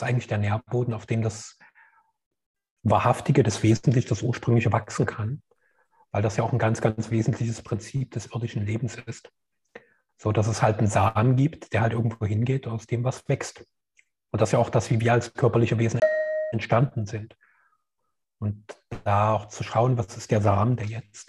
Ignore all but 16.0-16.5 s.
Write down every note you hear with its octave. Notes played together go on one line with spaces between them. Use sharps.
D#5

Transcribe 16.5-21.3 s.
entstanden sind. Und da auch zu schauen, was ist der Samen, der jetzt